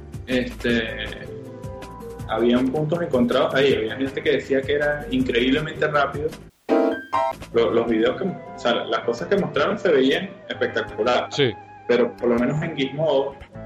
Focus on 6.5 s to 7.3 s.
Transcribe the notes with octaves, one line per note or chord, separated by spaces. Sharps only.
A3 C4 C#4 D#4 E4 A#4
G6
E5 G5 A#5 C6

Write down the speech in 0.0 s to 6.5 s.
este habían puntos encontrados ahí. Había gente que decía que era increíblemente rápido.